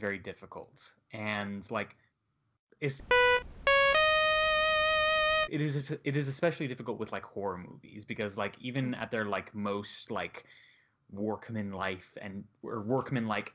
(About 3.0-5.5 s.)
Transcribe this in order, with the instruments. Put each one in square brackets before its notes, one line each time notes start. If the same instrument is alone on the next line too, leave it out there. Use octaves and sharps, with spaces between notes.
[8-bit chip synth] B4
C#5
D#5